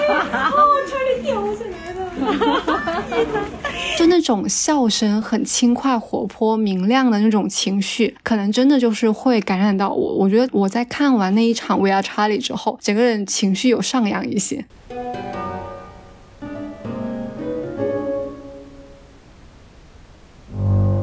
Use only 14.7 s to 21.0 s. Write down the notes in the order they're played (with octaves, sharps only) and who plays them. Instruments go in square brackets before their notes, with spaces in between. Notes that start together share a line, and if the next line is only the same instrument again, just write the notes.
[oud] B3
G3
F#2
[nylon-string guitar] G#3 D4
E5
C3 G#3 A#3
C#3 D#4 B4
F4
C#4 D4 G#4 B4 C#5
[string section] G1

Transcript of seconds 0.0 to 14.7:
查理掉下来了。就那种笑声很轻快、活泼、明亮的那种情绪，可能真的就是会感染到我。我觉得我在看完那一场《We Are Charlie》之后，整个人情绪有上扬一些。